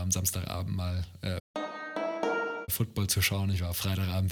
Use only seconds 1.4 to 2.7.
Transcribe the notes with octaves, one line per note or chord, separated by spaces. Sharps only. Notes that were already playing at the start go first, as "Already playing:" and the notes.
D#4
E4
A#4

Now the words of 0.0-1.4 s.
am Samstagabend mal äh,